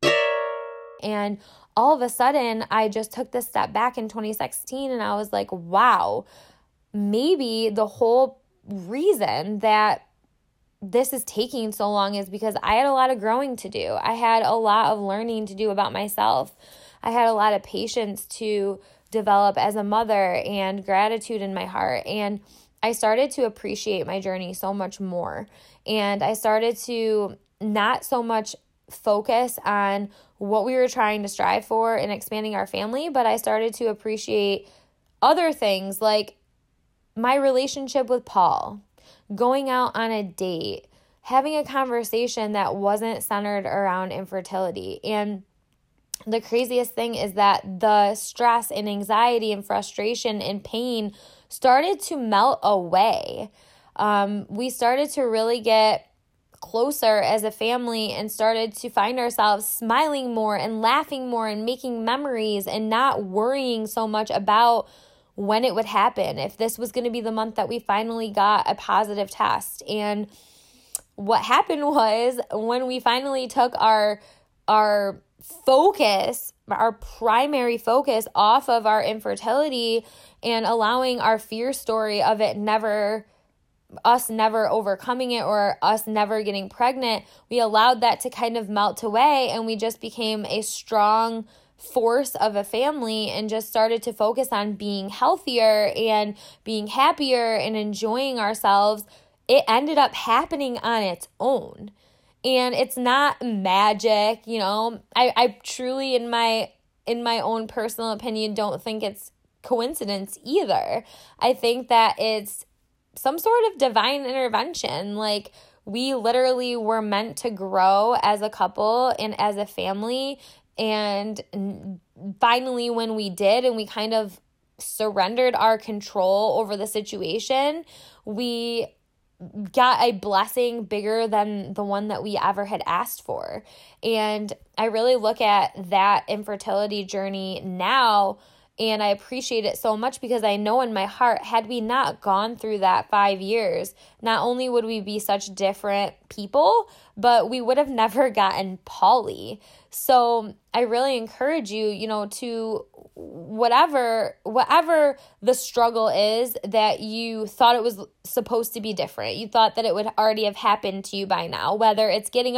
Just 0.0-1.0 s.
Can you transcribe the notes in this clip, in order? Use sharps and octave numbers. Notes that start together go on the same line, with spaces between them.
A#4 C#5 D5 E5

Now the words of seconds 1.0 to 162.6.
And all of a sudden, I just took this step back in 2016 and I was like, wow, maybe the whole reason that this is taking so long is because I had a lot of growing to do. I had a lot of learning to do about myself. I had a lot of patience to develop as a mother and gratitude in my heart. And I started to appreciate my journey so much more. And I started to not so much focus on what we were trying to strive for in expanding our family, but I started to appreciate other things like my relationship with Paul, going out on a date, having a conversation that wasn't centered around infertility. And the craziest thing is that the stress and anxiety and frustration and pain started to melt away. Um, we started to really get closer as a family and started to find ourselves smiling more and laughing more and making memories and not worrying so much about when it would happen, if this was going to be the month that we finally got a positive test. And what happened was when we finally took our our focus, our primary focus off of our infertility and allowing our fear story of it never us never overcoming it or us never getting pregnant, we allowed that to kind of melt away and we just became a strong force of a family and just started to focus on being healthier and being happier and enjoying ourselves. It ended up happening on its own and it's not magic you know. I i truly in my in my own personal opinion don't think it's coincidence either. I think that it's some sort of divine intervention. Like we literally were meant to grow as a couple and as a family. And finally when we did and we kind of surrendered our control over the situation we got a blessing bigger than the one that we ever had asked for. And I really look at that infertility journey now and I appreciate it so much because I know in my heart, had we not gone through that five years, not only would we be such different people, but we would have never gotten Polly. So I really encourage you, you know, to whatever whatever the struggle is that you thought it was supposed to be different. You thought that it would already have happened to you by now, whether it's getting